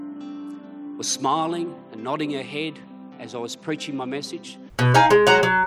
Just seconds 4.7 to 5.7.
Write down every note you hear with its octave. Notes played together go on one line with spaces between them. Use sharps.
B2
D#4 F5 G#5
G#3
F#3 F#5 A#5
F#3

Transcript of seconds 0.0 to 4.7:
was smiling and nodding her head as I was preaching my message.